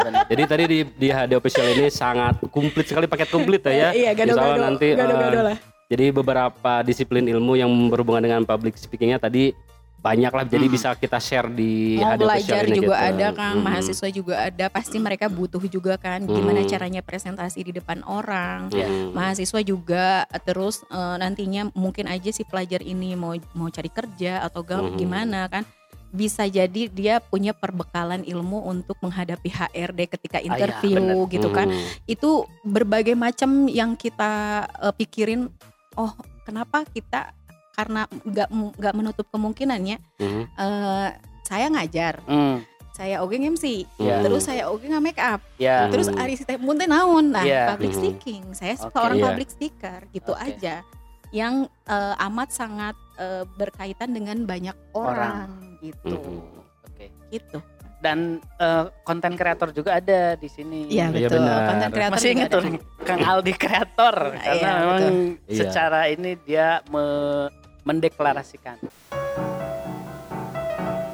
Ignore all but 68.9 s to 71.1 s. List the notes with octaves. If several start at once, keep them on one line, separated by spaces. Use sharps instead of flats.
C#2 C#5
C3 D#3 F#3 A3
C#2 E5
C3 D#3 F#3 A3
C#2
C3 D#3 F#3 A3
C#2 E5
D#5
C3 D#3 F#3 A3
E5